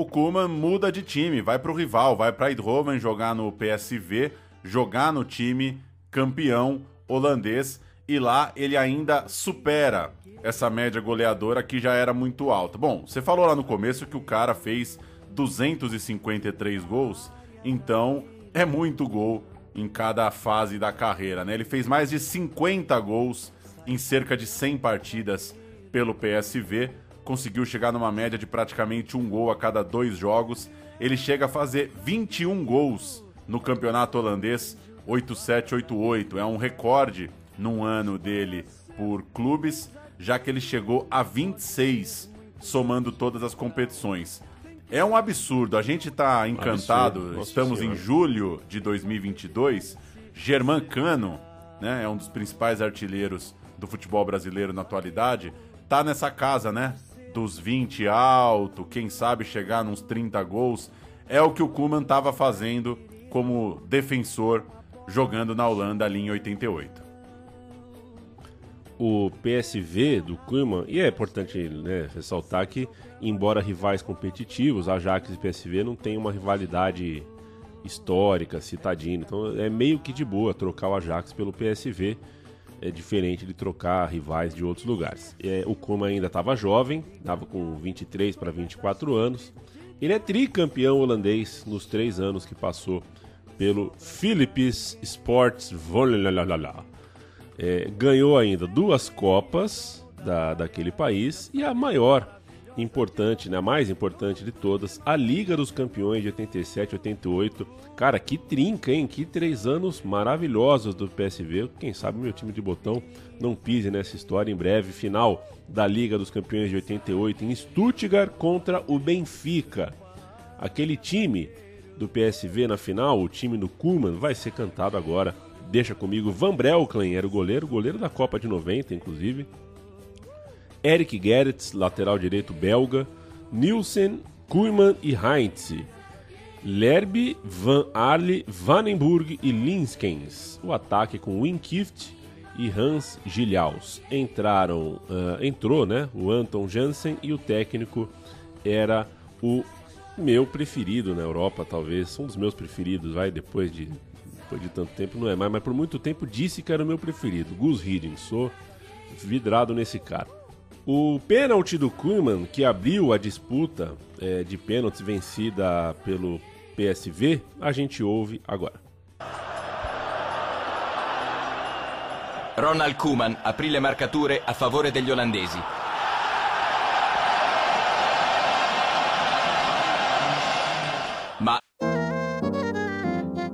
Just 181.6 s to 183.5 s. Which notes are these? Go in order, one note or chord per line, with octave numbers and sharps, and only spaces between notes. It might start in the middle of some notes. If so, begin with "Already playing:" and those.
E2 E3 A#3 E4 C5
A#4
C5
G2 G3 A#3 C#5
C#5
A#4
G#4
G4
F2 E3 G3 C4 F4
F4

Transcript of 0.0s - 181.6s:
Koeman muda de time, vai pro rival, vai pra Eindhoven jogar no PSV, jogar no time campeão holandês e lá ele ainda supera essa média goleadora que já era muito alta. Bom, você falou lá no começo que o cara fez 253 gols, então é muito gol em cada fase da carreira, né? Ele fez mais de 50 gols em cerca de 100 partidas pelo PSV, conseguiu chegar numa média de praticamente um gol a cada dois jogos. Ele chega a fazer 21 gols no campeonato holandês 8788. É um recorde num ano dele por clubes, já que ele chegou a 26 somando todas as competições. É um absurdo, a gente tá encantado, Absurdo, nossa estamos em senhora. julho de 2022. Germán Cano, né, é um dos principais artilheiros do futebol brasileiro na atualidade, tá nessa casa, né? Dos 20 alto, quem sabe chegar nos 30 gols. É o que o Koeman tava fazendo como defensor jogando na Holanda ali em 88. O PSV do Koeman, e é importante né, ressaltar que, embora rivais competitivos, Ajax e PSV não tem uma rivalidade histórica, citadina. Então é meio que de boa trocar o Ajax pelo PSV, é diferente de trocar rivais de outros lugares. É, o Koeman ainda estava jovem, estava com 23 para 24 anos. Ele é tricampeão holandês nos três anos que passou pelo Philips Sports Vollalala. É, ganhou ainda duas Copas da, daquele país e a maior importante, né, a mais importante de todas, a Liga dos Campeões de 87 88. Cara, que trinca, hein? Que três anos maravilhosos do PSV. Quem sabe meu time de botão não pise nessa história em breve. Final da Liga dos Campeões de 88 em Stuttgart contra o Benfica. Aquele time do PSV na final, o time do Kuhlmann, vai ser cantado agora. Deixa comigo, Van Brelklen era o goleiro, goleiro da Copa de 90, inclusive. Eric Gerrits, lateral direito belga. Nielsen, Kuhlmann e Heinz. Lerby, Van Arle, Vandenburg e Linskens. O ataque com Winkift e Hans Gilhaus. Entraram, uh, entrou, né? O Anton Jansen e o técnico era o meu preferido na Europa, talvez, um dos meus preferidos, vai, depois de, depois de tanto tempo não é mais, mas por muito tempo disse que era o meu preferido, Gus Hiddink, sou vidrado nesse cara. O pênalti do Koeman, que abriu a disputa é, de pênaltis vencida pelo PSV, a gente ouve agora. Ronald Koeman aprì le marcature a favore degli olandesi. Ma